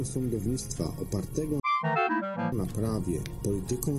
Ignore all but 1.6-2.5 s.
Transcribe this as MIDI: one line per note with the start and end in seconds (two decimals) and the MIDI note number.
1.65 1.77 84
1.65 1.77 86
1.83 1.92 51
1.83 1.92 52
1.83 1.92 57
1.83 1.92 82
1.96 2.06 66
1.96 2.06 69
1.96 2.06 77
1.96 2.06 79
1.96 2.06 88
2.08 2.17 57
2.08 2.17 58
2.08 2.17 63
2.08 2.17 64
2.21 2.36 55
2.36 2.48 45
2.36 2.48 52
2.36 2.48 53
2.36 2.48 55
2.36 2.48 58